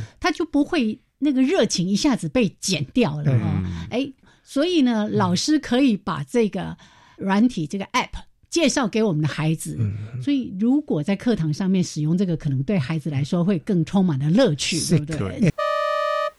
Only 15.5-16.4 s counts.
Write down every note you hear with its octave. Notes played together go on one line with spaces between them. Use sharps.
D5 D#5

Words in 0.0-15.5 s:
他就不会那个热情一下子被减掉了。哎。所以呢，老师可以把这个 软体、这个 App 介绍给我们的孩子。所以，如果在课堂上面使用这个，可能对孩子来说会更充满了乐趣，对不对？